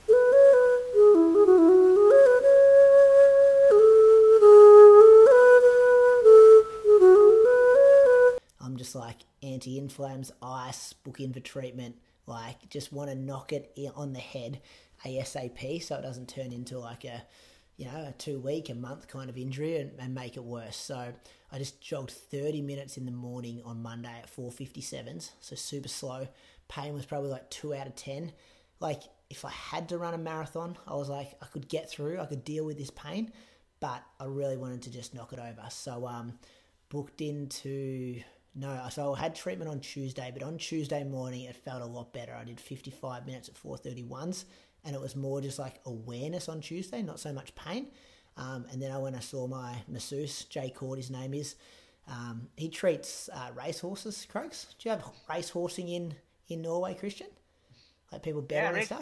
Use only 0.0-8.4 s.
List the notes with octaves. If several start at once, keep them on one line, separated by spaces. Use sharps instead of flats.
A4
B4
C#5
B4
G#4
E4
G#4
F#4
E4
F#4
G#4
C#5
B4
C#5
G#4
A4
G#4
A4
C#5
B4
B4
A4
G#4
F#4
G#4
A4
B4
C#5
B4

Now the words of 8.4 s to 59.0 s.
I'm just like anti-inflams, ice, book in for treatment. Like just want to knock it on the head ASAP, so it doesn't turn into like a, you know, a two week, a month kind of injury and, and make it worse. So I just jogged 30 minutes in the morning on Monday at 457s, so super slow. Pain was probably like two out of ten. Like if I had to run a marathon, I was like I could get through, I could deal with this pain, but I really wanted to just knock it over. So um, booked into no, so I had treatment on Tuesday, but on Tuesday morning it felt a lot better. I did 55 minutes at 431s, and it was more just like awareness on Tuesday, not so much pain. Um, and then I went, I saw my masseuse, Jay Cord, his name is. Um, he treats uh, racehorses, Croaks. Do you have racehorsing in, in Norway, Kristian? Like people bet Yeah, on and rich stuff?